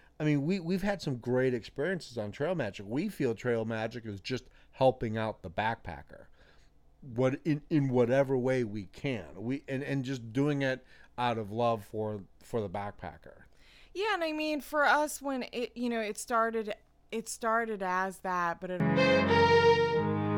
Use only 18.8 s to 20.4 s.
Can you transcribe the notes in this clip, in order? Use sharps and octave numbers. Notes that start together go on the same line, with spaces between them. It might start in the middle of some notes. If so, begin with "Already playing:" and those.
Already playing: F#2 C#3 E3 G#3
C5
A#4
G#2 D#3 G#3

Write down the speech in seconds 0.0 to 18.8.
I mean, we we've had some great experiences on trail magic. We feel trail magic is just helping out the backpacker, what in in whatever way we can. We and and just doing it out of love for for the backpacker. Yeah, and I mean for us when it you know, it started it started as that, but it